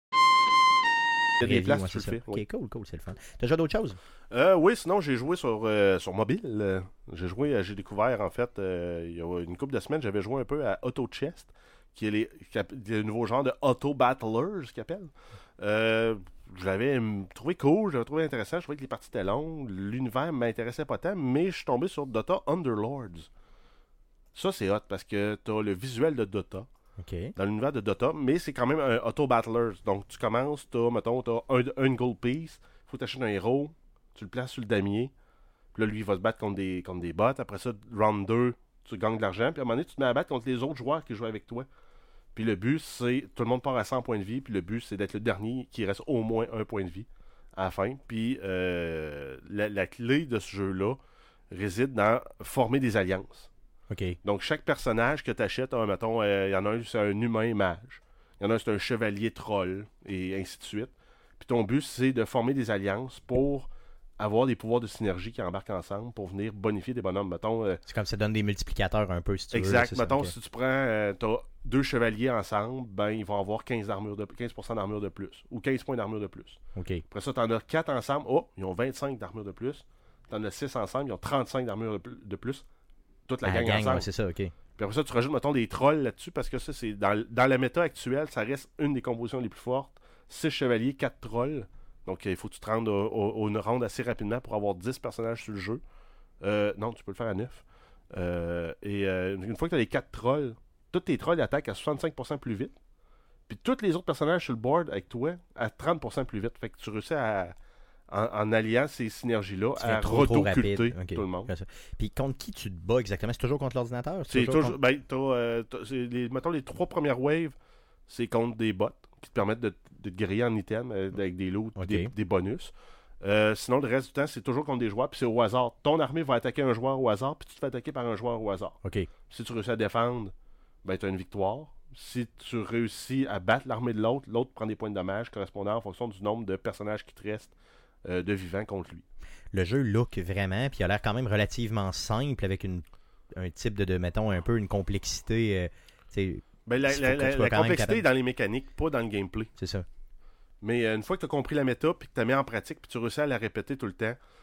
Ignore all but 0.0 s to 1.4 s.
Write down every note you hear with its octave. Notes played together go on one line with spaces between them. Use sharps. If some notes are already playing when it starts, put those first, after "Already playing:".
C6
C6
A#5